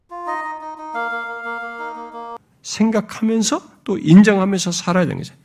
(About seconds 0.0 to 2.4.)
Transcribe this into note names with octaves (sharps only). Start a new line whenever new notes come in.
F4
D#4 D#5
D#4
D#4
D#4
A#3 F5
A#3
A#3
A#3
A#3
D#4
A#3
A#3